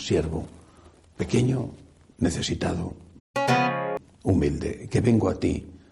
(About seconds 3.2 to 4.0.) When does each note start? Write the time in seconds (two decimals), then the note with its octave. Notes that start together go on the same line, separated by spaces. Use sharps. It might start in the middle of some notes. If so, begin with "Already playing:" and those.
3.36 C#4
3.48 C#3 F3 G#3 B3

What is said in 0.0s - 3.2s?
siervo pequeño, necesitado,